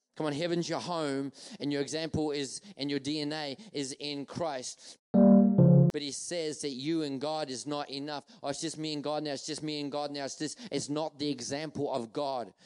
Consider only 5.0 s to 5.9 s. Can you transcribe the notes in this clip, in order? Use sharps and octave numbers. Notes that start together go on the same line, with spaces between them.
G3 A#3
C#3 F3